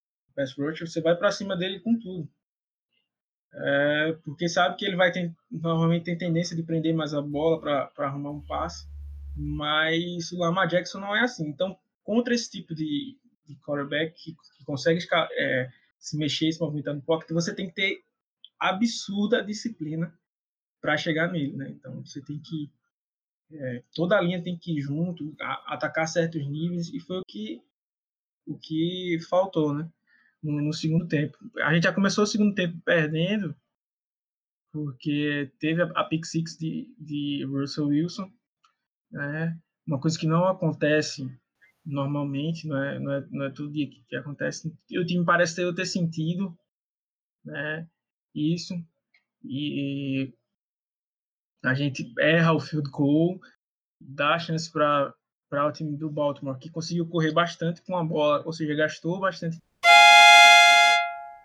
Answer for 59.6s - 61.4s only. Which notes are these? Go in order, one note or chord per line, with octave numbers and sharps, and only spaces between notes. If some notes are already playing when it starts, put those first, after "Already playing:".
F5 G#5